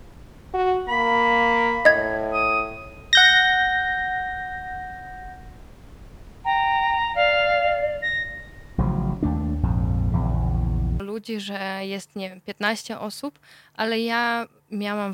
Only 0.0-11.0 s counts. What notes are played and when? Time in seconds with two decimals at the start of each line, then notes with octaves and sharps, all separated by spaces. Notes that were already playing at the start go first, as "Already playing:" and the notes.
0.54 F#4
0.88 A#3 B5
1.85 A2 D#5 G#6
2.33 D#6
3.13 F#5 G6 A#6
6.45 G5 A#5
7.15 D5 F5
8.02 A#6
8.78 A1 C#3 F3 F#3
9.23 D#2 A3 D4
9.63 A#1 F2 G#2
10.12 A#1 E2 C#3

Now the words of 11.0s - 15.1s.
ludzi, że jest, nie wiem, 15 osób, ale ja miałam